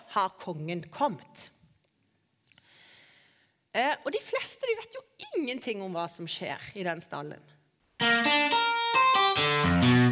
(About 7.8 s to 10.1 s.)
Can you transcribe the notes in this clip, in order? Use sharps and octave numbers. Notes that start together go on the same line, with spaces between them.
A#3
D4
A#4
C5
G4
D3
F2
B2